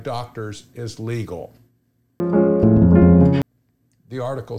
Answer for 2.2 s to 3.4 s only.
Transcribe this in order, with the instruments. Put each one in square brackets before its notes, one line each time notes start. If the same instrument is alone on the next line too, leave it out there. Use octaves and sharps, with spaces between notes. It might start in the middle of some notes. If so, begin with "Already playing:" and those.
Already playing: [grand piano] F3 G#3 C#4
G#3 C#4 F4
[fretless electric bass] A2 [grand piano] F3
[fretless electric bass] E2
F2
[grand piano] G#3 C#4 F4
[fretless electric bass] F2
[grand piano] C#3